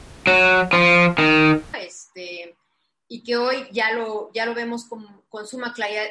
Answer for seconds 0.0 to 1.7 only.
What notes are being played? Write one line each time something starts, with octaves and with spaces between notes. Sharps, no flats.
F#3
F3
D#3